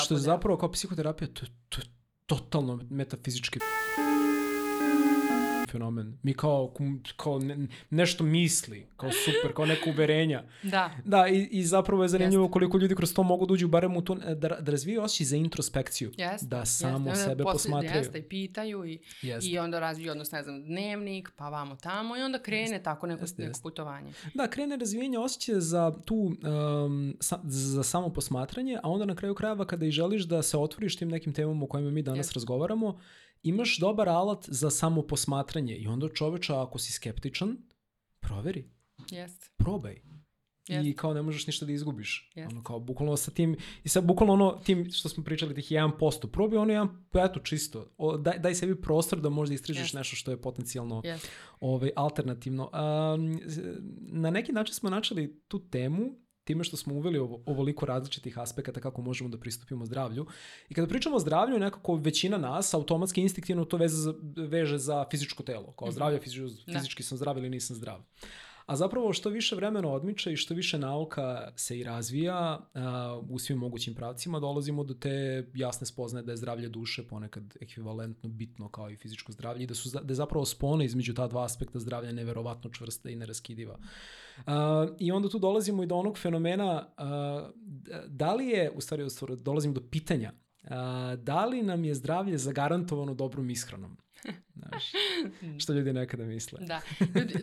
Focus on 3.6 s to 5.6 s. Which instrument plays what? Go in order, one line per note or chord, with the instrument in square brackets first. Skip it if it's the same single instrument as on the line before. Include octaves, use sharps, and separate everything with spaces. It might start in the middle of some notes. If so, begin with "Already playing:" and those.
Already playing: [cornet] A4
[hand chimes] D4 [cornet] G#4
[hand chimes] D4
C#4
B3